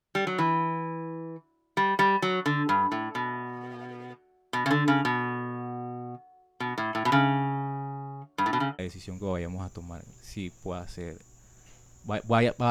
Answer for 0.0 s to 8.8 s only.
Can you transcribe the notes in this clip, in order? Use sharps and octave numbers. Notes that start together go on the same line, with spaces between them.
G3
F#3
E3
G3
G3
F#3
D3
G2
A2
B2
B2
C#3
D3
C#3
B2
B2
A2
A2
B2
C#3
G2
A2
B2
C#3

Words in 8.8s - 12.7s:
decisión que vayamos a tomar sí pueda ser, va, va,